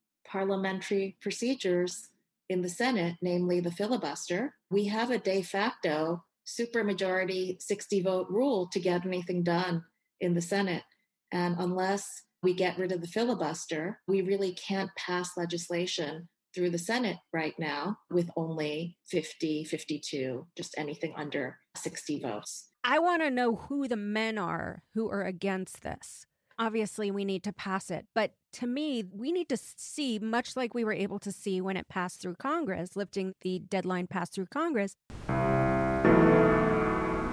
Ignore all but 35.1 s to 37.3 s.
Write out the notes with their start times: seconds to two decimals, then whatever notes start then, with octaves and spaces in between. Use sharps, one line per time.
35.29 C2
36.04 B1 B2 E3 A3 A6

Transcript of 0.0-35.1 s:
parliamentary procedures in the Senate, namely the filibuster, we have a de facto supermajority 60 vote rule to get anything done in the Senate. And unless we get rid of the filibuster, we really can't pass legislation through the Senate right now with only 50, 52, just anything under 60 votes. I want to know who the men are who are against this. Obviously, we need to pass it. But to me, we need to see, much like we were able to see when it passed through Congress, lifting the deadline passed through Congress,